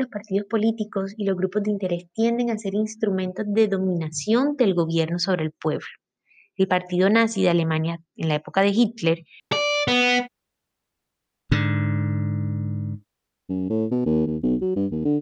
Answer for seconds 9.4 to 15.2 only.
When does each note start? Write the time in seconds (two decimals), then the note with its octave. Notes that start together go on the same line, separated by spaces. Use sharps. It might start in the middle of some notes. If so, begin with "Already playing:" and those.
9.52 D5
9.88 B3
11.51 G#2 D3
13.49 F#2
13.70 A2
13.91 B2
14.06 D#2
14.27 D#2
14.43 B1
14.61 F#3
14.76 G2
14.92 D#2
15.05 D3